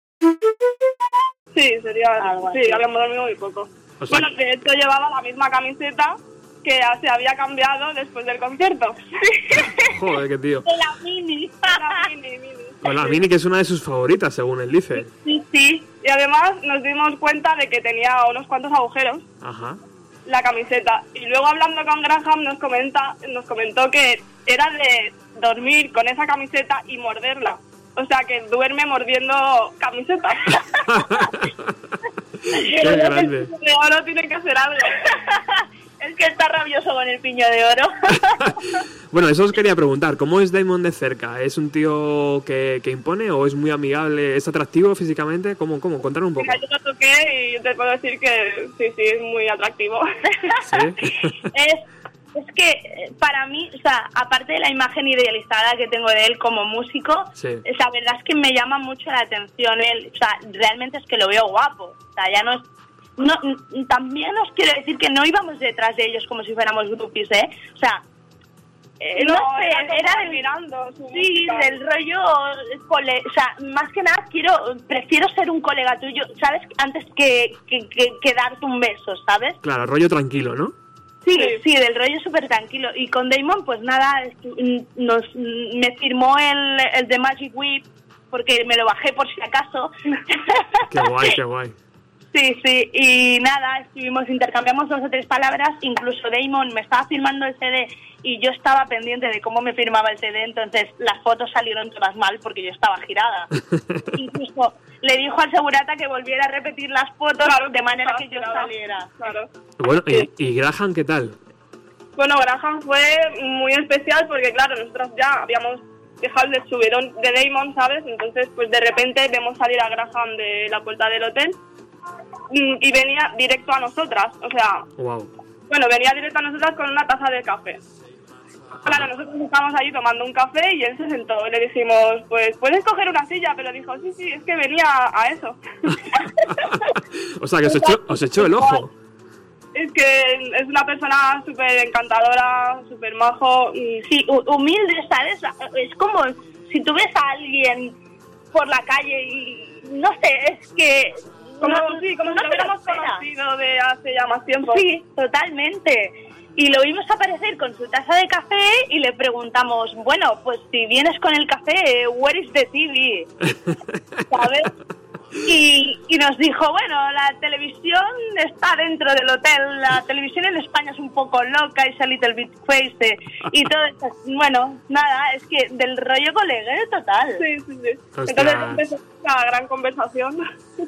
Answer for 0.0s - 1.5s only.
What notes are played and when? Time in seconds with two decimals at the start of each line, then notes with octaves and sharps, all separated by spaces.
0.22 E4
0.42 A4
0.61 B4
0.81 C5
1.00 B5
1.13 B5
1.20 C6